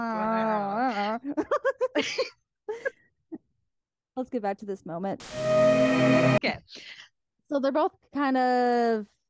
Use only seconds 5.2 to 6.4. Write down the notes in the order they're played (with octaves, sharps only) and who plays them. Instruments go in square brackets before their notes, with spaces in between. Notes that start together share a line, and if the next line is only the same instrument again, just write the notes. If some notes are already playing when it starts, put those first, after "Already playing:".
[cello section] C3 E3 A3 D#5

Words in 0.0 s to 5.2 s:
yeah. Let's get back to this moment.